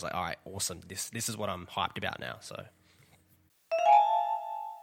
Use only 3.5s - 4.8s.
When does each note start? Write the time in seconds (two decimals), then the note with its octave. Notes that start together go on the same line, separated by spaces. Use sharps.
3.72 E5
3.79 F5
3.86 G#5
3.93 A5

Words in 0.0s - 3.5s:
like, all right, awesome. This this is what I'm hyped about now. So